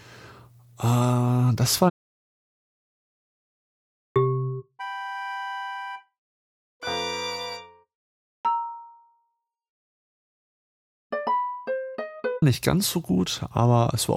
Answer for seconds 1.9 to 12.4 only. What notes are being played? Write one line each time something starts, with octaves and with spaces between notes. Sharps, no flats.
C3 G4
G5 B5
F2 B4 A#5 D6 F#6
A#5 E6
D5
B5
C5
D#5
B4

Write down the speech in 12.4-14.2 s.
nicht ganz so gut, aber es war